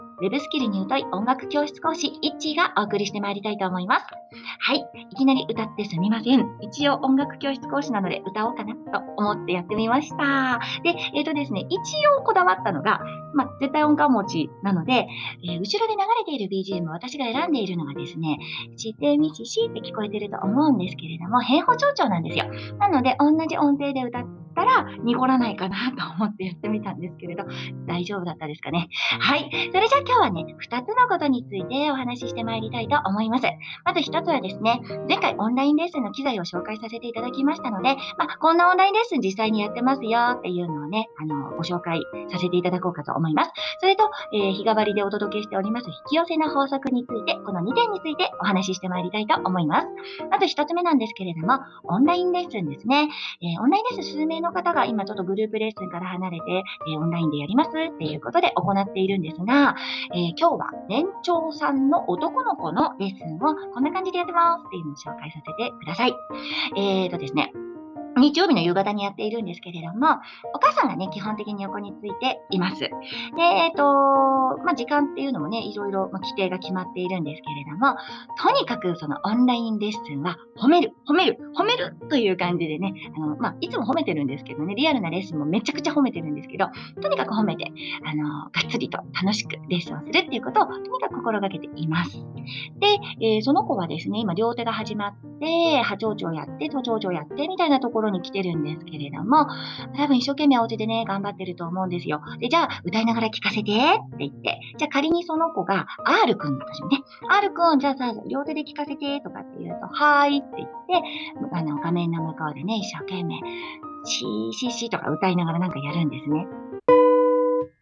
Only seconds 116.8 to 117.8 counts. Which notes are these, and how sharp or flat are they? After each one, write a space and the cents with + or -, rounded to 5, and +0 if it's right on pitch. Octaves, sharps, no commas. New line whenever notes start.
D#4 -35 B4 +0 B5 +25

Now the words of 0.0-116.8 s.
ウェブスキルに疎い音楽教室講師、イッチーがお送りしてまいりたいと思います。はい。いきなり歌ってすみません。一応音楽教室講師なので歌おうかなと思ってやってみました。で、えっ、ー、とですね、一応こだわったのが、まあ、絶対音感持ちなので、えー、後ろで流れている BGM 私が選んでいるのがですね、してみししって聞こえてると思うんですけれども、変法長調なんですよ。なので、同じ音程で歌ってったら濁らないかなと思ってやってみたんですけれど、大丈夫だったですかね。はい。それじゃあ今日はね、二つのことについてお話ししてまいりたいと思います。まず一つはですね、前回オンラインレッスンの機材を紹介させていただきましたので、まあ、こんなオンラインレッスン実際にやってますよっていうのをね、あの、ご紹介させていただこうかと思います。それと、えー、日替わりでお届けしております引き寄せの法則について、この2点についてお話ししてまいりたいと思います。まず一つ目なんですけれども、オンラインレッスンですね。えー、オンラインレッスン数名のの方が今ちょっとグループレッスンから離れて、えー、オンラインでやりますっていうことで行っているんですが、えー、今日は年長さんの男の子のレッスンをこんな感じでやってますっていうのを紹介させてください。えーとですね、日曜日の夕方にやっているんですけれども、お母さんがね、基本的に横についています。で、えっ、ー、と、まあ、時間っていうのもね、いろいろ、ま規定が決まっているんですけれども、とにかくそのオンラインレッスンは褒める、褒める、褒めるという感じでね、あの、まあ、いつも褒めてるんですけどね、リアルなレッスンもめちゃくちゃ褒めてるんですけど、とにかく褒めて、あの、がっつりと楽しくレッスンをするっていうことを、とにかく心がけています。で、えー、その子はですね、今両手が始まって、波長長やって、都長長やって、みたいなところろに来てるんですけれども、多分一生懸命お家でね、頑張ってると思うんですよ。で、じゃあ、歌いながら聞かせてって 言って、じゃあ仮にその子が R くんだとしね。R くん、じゃあさ、両手で聞かせてとかって言うと、はーいって言って、あの、画面の向こうでね、一生懸命、シーシーシーとか歌いながらなんかやるんですね。